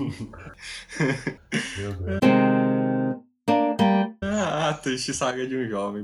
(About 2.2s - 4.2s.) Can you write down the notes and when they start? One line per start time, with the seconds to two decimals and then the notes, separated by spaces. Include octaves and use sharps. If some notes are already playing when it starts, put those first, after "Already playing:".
2.22 C3 D#3 G#3 C4
3.48 A#3 D4
3.79 G3 A#3